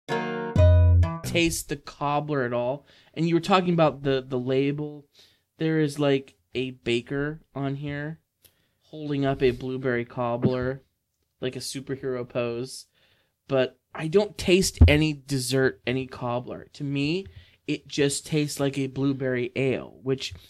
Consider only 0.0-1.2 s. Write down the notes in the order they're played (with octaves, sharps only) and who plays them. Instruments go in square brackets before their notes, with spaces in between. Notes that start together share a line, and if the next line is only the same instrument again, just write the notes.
[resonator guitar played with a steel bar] D#3 F#3 A#3
[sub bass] F2 [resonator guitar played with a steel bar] B4 D#5
[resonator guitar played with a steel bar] E3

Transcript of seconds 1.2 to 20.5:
taste the cobbler at all. And you were talking about the the label. There is like a baker on here holding up a blueberry cobbler like a superhero pose, but I don't taste any dessert, any cobbler. To me, it just tastes like a blueberry ale, which